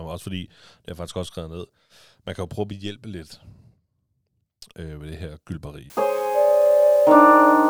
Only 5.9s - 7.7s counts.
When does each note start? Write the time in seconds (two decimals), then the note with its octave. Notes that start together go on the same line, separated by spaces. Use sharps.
5.97 G#4 C5 C#5
6.35 D5
7.07 D#3 D4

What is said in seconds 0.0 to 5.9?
dem. Også fordi, det er faktisk også skrevet ned, man kan jo prøve at hjælpe lidt øh, ved det her gylperi.